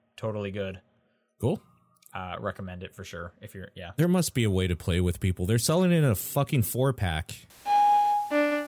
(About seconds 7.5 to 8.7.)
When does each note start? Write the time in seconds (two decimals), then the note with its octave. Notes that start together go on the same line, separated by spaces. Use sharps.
7.67 G#5
8.32 D4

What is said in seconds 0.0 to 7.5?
totally good. Cool. Uh, recommend it for sure. If you're yeah, There must be a way to play with people. They're selling it in a fucking four pack.